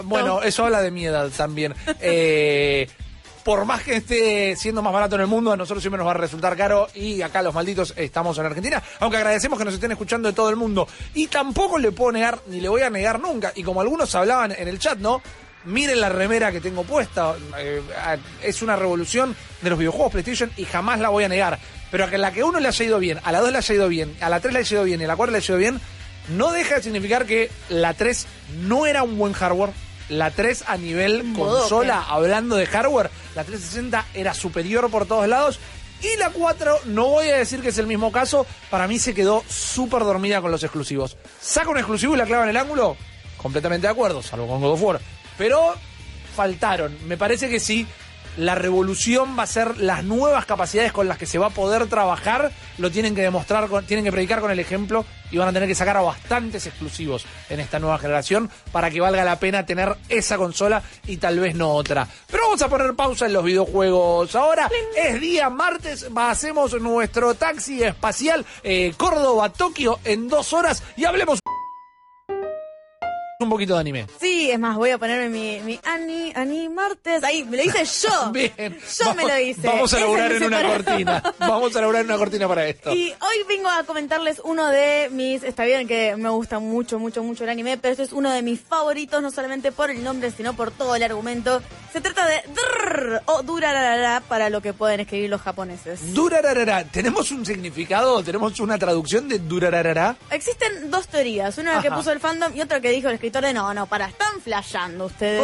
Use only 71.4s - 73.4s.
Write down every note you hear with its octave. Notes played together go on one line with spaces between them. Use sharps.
B5
G4
D#5
F5